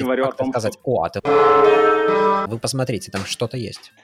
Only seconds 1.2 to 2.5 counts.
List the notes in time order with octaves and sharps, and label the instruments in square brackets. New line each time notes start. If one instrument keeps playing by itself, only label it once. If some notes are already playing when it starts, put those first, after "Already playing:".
[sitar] G#2 C#3 [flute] A4
[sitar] D#4
G3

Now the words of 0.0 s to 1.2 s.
говорю факты и сказать, что... о, а ты